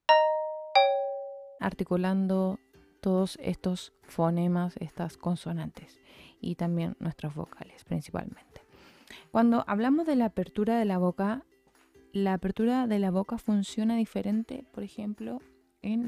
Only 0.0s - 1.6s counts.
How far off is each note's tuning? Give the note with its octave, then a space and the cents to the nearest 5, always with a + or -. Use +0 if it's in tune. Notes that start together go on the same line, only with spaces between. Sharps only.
D#5 -5 A#5 +5
C#5 +0 G5 +0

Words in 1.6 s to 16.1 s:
articulando todos estos fonemas, estas consonantes y también nuestras vocales principalmente. Cuando hablamos de la apertura de la boca, la apertura de la boca funciona diferente, por ejemplo, en